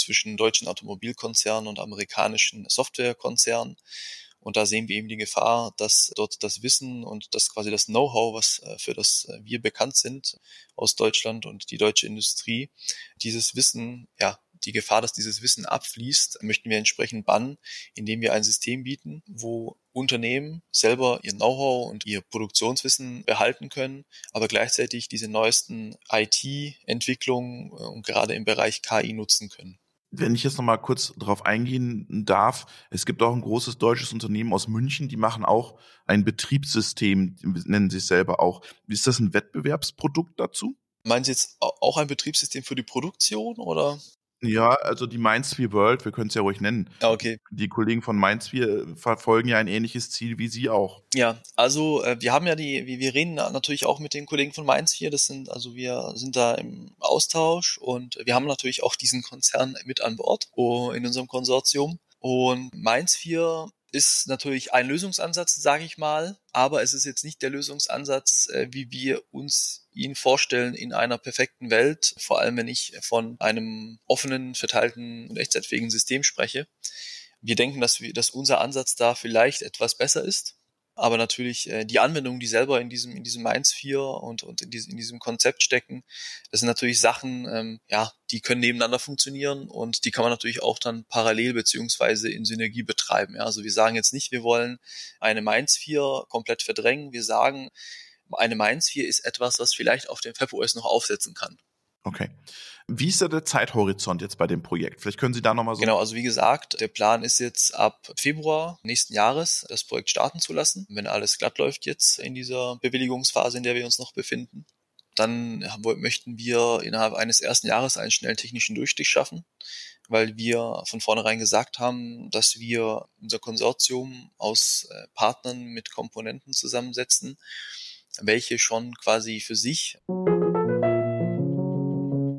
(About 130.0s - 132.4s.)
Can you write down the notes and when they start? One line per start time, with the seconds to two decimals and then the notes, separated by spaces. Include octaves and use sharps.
130.09 F#3
130.27 F3 G#4
130.42 G#4
130.45 F3
130.55 A4
130.64 A#2 B4
130.82 A#2 E5
131.01 A#2
131.20 F3
131.38 C#3
131.57 F#3
131.75 C#3
131.94 C#3
132.12 C#3